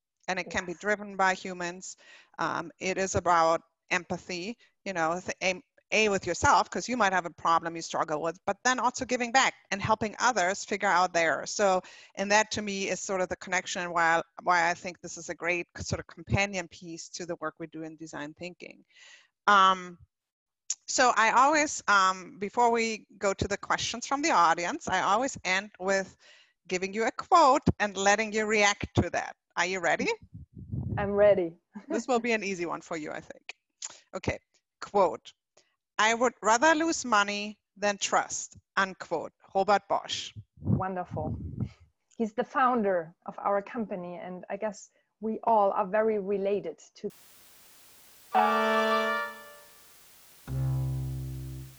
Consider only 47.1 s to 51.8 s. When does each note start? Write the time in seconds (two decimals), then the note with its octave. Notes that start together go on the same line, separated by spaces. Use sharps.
48.35 A3 A#4 D5 F#5 G#5 D6
50.47 C2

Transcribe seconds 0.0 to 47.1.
and it yes. can be driven by humans. Um, it is about empathy, you know, a with yourself because you might have a problem you struggle with but then also giving back and helping others figure out theirs so and that to me is sort of the connection why why i think this is a great sort of companion piece to the work we do in design thinking um, so i always um, before we go to the questions from the audience i always end with giving you a quote and letting you react to that are you ready i'm ready this will be an easy one for you i think okay quote I would rather lose money than trust, unquote. Robert Bosch. Wonderful. He's the founder of our company, and I guess we all are very related to